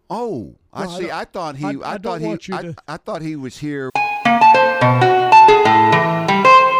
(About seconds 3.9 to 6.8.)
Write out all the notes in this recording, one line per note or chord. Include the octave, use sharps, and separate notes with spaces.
G#5
A#3
A5
C5
B2
F#4
A5
G#4
A2
E3
G3
C5